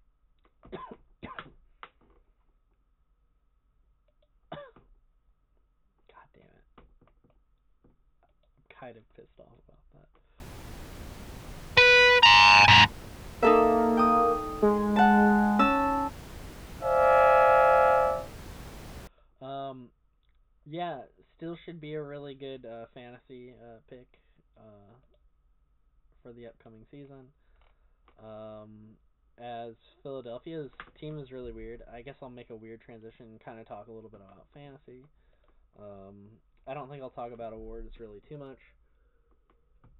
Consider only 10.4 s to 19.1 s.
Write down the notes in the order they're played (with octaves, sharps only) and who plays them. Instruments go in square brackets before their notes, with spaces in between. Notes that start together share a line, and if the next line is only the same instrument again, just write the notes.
[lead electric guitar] B4
G#5 A#5
D#2 G#2
[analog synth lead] A#3 [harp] D#4 A4 E5
[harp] G5 D#6
[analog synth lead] G#3
[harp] F#5 A5
C#4 A5 E6
[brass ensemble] C5 D5 E5 F5 G#5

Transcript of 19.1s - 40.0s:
that. Um, yeah, still should be a really good uh, fantasy uh, pick uh, for the upcoming season. Um, as Philadelphia's team is really weird, I guess I'll make a weird transition and kind of talk a little bit about fantasy. Um, I don't think I'll talk about awards really too much.